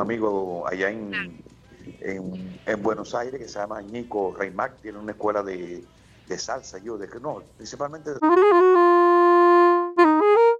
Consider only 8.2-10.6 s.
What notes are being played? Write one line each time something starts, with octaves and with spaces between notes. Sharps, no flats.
D#4
F4
F#4
G#4
F4
F#4
F4
F4
D#4
G#4
A#4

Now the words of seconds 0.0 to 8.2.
amigo allá en, en, Buenos Aires que se llama Nico Reymac, tiene una escuela de, de salsa, yo, de que no, principalmente